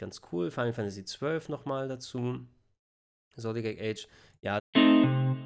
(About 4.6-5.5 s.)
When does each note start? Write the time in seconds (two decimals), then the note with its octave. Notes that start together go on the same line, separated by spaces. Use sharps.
4.75 A3 C4 D#4
5.03 C3